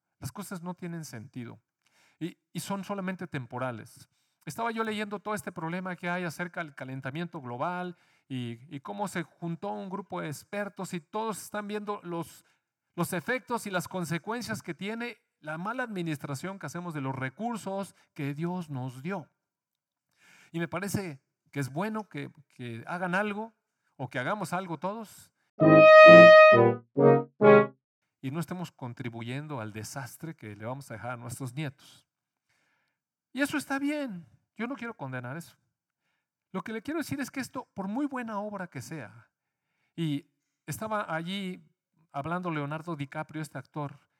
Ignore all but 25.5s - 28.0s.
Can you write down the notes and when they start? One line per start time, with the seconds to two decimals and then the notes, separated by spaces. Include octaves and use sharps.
25.61 G#2 D#3 G#3 C4 E4 D#5
26.06 A2 F3 G#3 C4 E4
26.51 A#2 G3 B3
26.97 C#3 F#3 A#3 D#4
27.42 C3 D#3 G#3 C#4